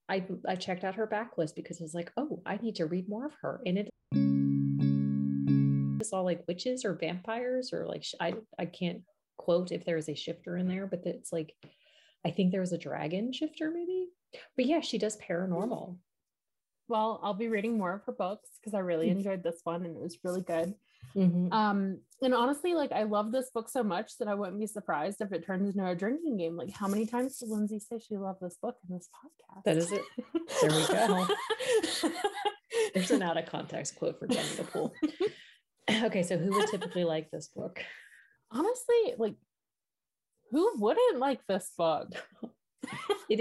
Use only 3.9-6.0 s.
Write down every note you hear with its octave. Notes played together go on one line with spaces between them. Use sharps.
C#3 G#3 C#4
C#3 G#3 C#4
C#3 G#3 C#4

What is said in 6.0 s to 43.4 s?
is all like witches or vampires or like I I can't quote if there is a shifter in there, but it's like I think there was a dragon shifter maybe. But yeah, she does paranormal. Well, I'll be reading more of her books because I really Mm. enjoyed this one and it was really good. Mhm. Um, and honestly, like I love this book so much that I wouldn't be surprised if it turns into a drinking game. Like, how many times did Lindsay say she loved this book in this podcast? That is it. There we go. There's an out of context quote for Jenny the Pool. okay, so who would typically like this book? honestly, like, who wouldn't like this book? It